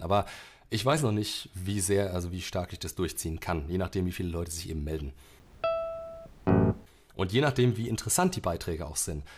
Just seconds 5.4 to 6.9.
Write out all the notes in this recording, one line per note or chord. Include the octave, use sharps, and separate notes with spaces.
E5
A1 F#2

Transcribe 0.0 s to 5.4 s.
Aber ich weiß noch nicht, wie sehr, also wie stark ich das durchziehen kann, je nachdem, wie viele Leute sich eben melden.